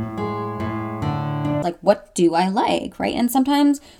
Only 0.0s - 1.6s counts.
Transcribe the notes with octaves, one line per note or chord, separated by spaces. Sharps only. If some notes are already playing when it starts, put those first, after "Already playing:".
Already playing: A2
G#3
A2
D3
D4